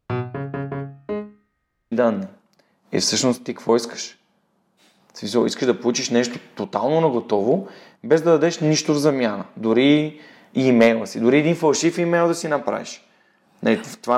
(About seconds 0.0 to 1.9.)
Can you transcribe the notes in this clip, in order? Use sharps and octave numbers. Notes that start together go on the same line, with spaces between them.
B2
C#3
C#3
C#3
G#3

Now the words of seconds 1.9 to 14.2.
данни. И всъщност ти какво искаш? Смисъл, искаш да получиш нещо тотално наготово, без да дадеш нищо за замяна. Дори и имейла си, дори един фалшив имейл да си направиш. Нали, това